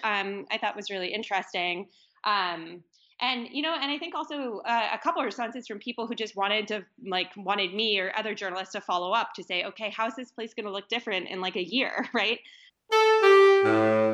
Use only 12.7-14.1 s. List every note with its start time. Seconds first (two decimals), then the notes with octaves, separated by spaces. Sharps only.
12.91 A4
13.22 G4
13.64 A2